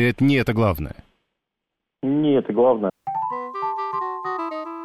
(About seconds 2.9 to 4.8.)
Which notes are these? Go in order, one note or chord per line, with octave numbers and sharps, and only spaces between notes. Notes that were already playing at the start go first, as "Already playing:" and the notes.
G5
A5
B5
B3 C6
G4
A5
G4
G4 C6
F#4
F#4 D#6
E4
D#4
E4